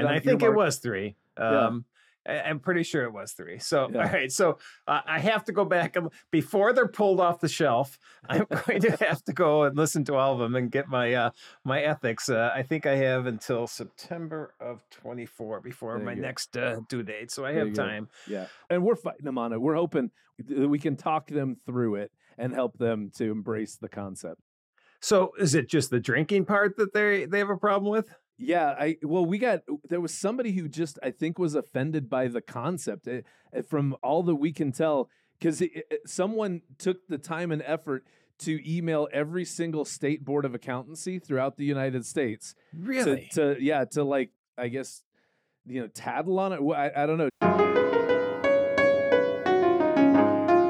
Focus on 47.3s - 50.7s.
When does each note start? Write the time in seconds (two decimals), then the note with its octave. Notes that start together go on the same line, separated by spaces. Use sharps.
47.41 F#2 F3 G#3 F4
47.59 G#4
47.76 B4
47.93 A#4
48.09 B4
48.44 C#5
48.78 C#5
49.12 B4
49.46 F#4
49.62 F4
49.80 D#4
49.97 C#4
50.14 G#2 F3 G#3 D#4
50.48 F4